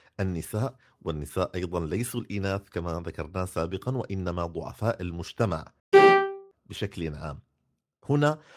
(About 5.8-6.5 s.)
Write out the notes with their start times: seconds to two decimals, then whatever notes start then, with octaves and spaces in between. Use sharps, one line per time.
5.94 G4